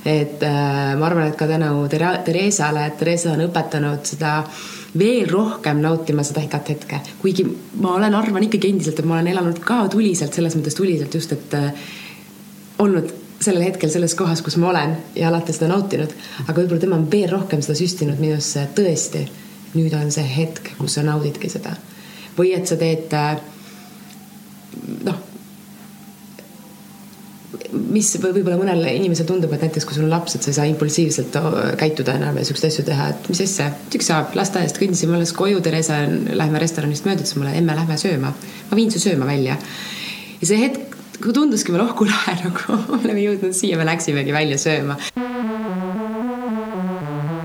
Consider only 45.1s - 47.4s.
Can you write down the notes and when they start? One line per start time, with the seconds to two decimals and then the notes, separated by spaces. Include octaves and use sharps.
45.16 B3
45.43 A3
45.68 F#3
45.96 A3
46.22 B3
46.49 A3
46.74 F#3
47.02 D3
47.28 E3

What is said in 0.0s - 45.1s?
et äh, ma arvan, et ka tänu Theresale, et Theresa on õpetanud seda veel rohkem nautima seda igat hetke. kuigi ma olen, arvan ikkagi endiselt, et ma olen elanud ka tuliselt, selles mõttes tuliselt just, et äh, olnud sellel hetkel selles kohas, kus ma olen ja alati seda nautinud. aga võib-olla tema on veel rohkem seda süstinud minusse, tõesti nüüd on see hetk, kus sa naudidki seda. või et sa teed äh, noh, mis võib-olla mõnele inimesele tundub, et näiteks kui sul on laps, et sa ei saa impulsiivselt käituda enam ja siukseid asju teha, et mis asja, tüks saab, lasteaiast kõndisime alles koju, Theresa, lähme restoranist mööda, ütles mulle, emme, lähme sööma. ma viin su sööma välja. ja see hetk tunduski veel ohku lahe nagu, oleme jõudnud siia, me läksimegi välja sööma.